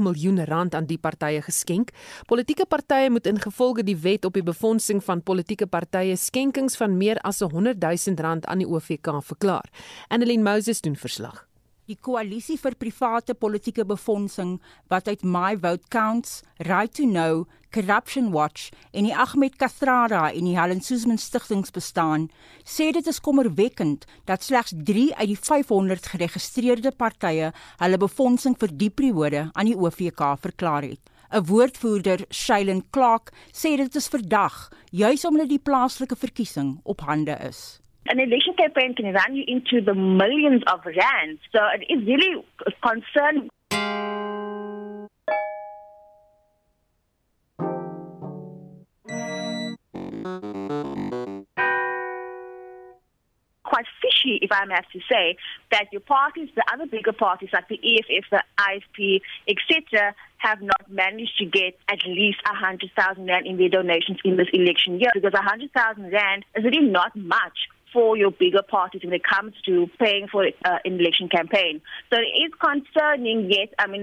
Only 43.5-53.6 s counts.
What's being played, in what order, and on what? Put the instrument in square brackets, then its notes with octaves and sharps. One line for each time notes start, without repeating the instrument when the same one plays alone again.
[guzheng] G#3 G4 F5
[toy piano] D#5 G#5
[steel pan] D#3 F3 C4 D#4 G4 A4
D3 F#3
[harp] D3 F#3 [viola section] A#3 [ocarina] D#5 [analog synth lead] B6
[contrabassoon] F#1
A1
F#3
G#2
G2
D3
C#2
G1
B2
G2
[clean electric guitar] F#4 B4 G5